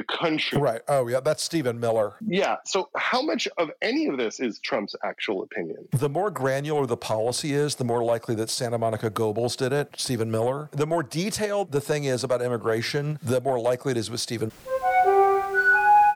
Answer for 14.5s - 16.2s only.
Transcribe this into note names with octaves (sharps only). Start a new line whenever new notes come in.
C5
F#5
G4
F#6
G#5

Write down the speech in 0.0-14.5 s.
country? Right. Oh, yeah. That's Stephen Miller. Yeah. So, how much of any of this is Trump's actual opinion? The more granular the policy is, the more likely that Santa Monica Goebbels did it, Stephen Miller. The more detailed the thing is about immigration, the more likely it is with Stephen